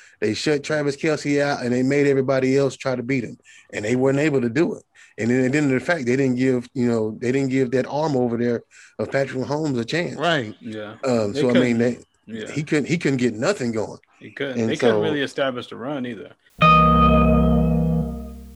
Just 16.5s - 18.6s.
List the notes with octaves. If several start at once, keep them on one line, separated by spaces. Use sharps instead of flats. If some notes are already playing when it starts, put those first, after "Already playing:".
C2 E3 A#3 D#5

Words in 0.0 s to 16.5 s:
They shut Travis Kelce out, and they made everybody else try to beat him, and they weren't able to do it. And then, then the fact they didn't give you know they didn't give that arm over there of Patrick Mahomes a chance. Right. Yeah. Um, so I mean, they, yeah. he couldn't he couldn't get nothing going. He couldn't. And they so, couldn't really establish the run either.